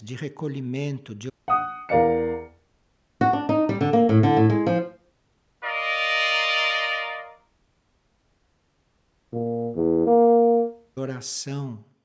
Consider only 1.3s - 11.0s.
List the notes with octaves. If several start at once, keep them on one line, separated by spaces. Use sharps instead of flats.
F#5 D#6
E2 A#4 D5 F5 C#7
F#4
D4
D#4
G3
D3
A#3
A2
D3
A2
G#3
F3
F4 A#4 D5 D#5
A#2
E2
A#3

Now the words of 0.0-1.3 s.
de recolhimento, de